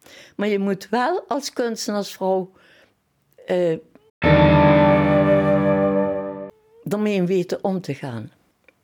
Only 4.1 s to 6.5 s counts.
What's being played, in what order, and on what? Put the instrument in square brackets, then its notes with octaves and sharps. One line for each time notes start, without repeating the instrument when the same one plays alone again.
[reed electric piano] E2 D3 D#3 [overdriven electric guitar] G2 A4 [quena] D5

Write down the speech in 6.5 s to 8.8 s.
ermee weten om te gaan.